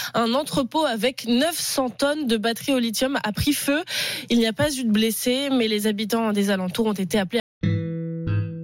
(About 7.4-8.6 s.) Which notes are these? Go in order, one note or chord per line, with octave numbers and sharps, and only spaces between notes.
G#2 E3
G#2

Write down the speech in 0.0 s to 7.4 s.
Un entrepôt avec 900 tonnes de batteries au lithium a pris feu. Il n'y a pas eu de blessés, mais les habitants des alentours ont été appelés